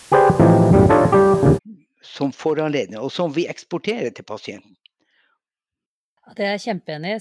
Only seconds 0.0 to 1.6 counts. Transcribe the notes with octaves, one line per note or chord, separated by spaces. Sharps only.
G4 G#4 B4 C5 D5 G5
A2 E3 F3 C4 D#4 G4
B1 F#2 A2 G3
D4 D#4 F4 A4 C#5 D#5
G3 G4
D#2 A#2 C#3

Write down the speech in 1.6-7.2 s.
som foranleder, og som vi eksporterer til pasienten. Det er jeg kjempeenig i.